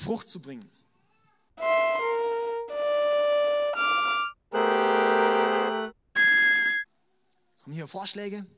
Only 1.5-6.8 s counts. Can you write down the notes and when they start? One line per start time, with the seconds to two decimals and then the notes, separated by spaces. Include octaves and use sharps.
1.61 E5 C6
2.02 A#4
2.74 D5
3.76 D6 F6
4.54 A3 B3 G4 G#4 A#4 C5 F#6
6.16 G#6 C7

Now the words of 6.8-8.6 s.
Kommen hier Vorschläge?